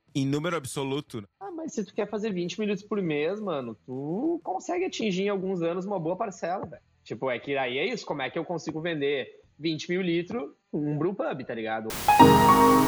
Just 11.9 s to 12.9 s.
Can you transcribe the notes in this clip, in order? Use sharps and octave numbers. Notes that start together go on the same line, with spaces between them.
G#5
F2 C3 D#3 G#3 A#5
C#6